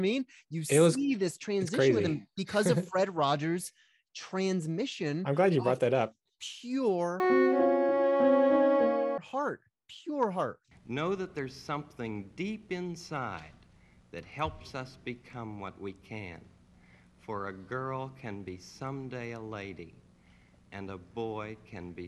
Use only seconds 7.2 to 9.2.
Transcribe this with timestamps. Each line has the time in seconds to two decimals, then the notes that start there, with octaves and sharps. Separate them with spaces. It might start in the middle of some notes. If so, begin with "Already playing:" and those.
Already playing: F#4
7.30 C4
7.59 C#4 F4
7.89 F4
8.20 C4
8.50 D#4
8.80 A#3